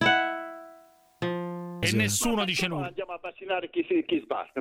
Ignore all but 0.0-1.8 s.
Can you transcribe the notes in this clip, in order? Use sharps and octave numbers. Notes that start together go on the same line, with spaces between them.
E4 E5 F#5
F3